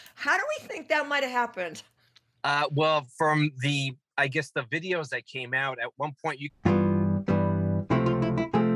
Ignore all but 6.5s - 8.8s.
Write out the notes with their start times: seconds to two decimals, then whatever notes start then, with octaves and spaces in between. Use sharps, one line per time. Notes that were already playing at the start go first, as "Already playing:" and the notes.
6.65 G2 E3 G3 B3 F4
7.28 G2 E3 G3 B3
7.90 C#2 C3 F3 A3 C4 E4
8.06 F4
8.22 E4
8.38 E4
8.53 C3 F3 A3 C4 G#4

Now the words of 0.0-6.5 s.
How do we think that might have happened? Uh, well, from the, I guess, the videos that came out, at one point you